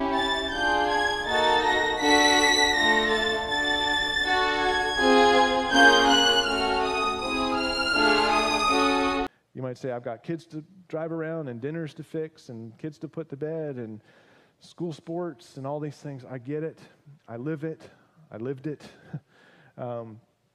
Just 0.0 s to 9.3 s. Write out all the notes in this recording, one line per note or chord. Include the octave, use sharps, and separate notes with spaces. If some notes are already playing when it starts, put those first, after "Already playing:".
Already playing: C#4 E4 G4
A6
D4 F4 G#4 G6
G#6
A#3 D#4 F#4 A4 A6
A#6
D4 F#4 A4 B6
A3 D4 F4 A4 A#6
A6
D4 F#4 A4 A6
D4 F#4 A4
G#6
C4 F4 G#4
A#3 C#4 F4 G#4 G6
F#6
A3 C#4 F#4 A4 F6
D#6
C4 E4 G#4 D#6
F6
A3 D4 F4 G#4
D#6
C#4 F#4 A4